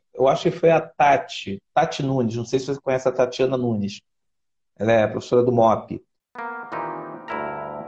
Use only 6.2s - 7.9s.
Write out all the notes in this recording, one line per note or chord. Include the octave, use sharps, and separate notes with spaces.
A#3 B3
A#2 D#3 E3 C4 D#4 G4
D2 G2 E4 A#4 A#5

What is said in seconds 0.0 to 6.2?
eu acho que foi a Tati, Tati Nunes, não sei se você conhece a Tatiana Nunes, ela é professora do MOP.